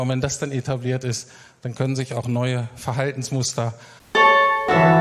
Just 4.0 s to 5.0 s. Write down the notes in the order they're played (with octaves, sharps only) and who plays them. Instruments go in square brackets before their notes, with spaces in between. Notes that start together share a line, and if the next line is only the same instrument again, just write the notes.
[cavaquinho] A4 C#5 A5
[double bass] E3 [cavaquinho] F#4 A4 E5 A5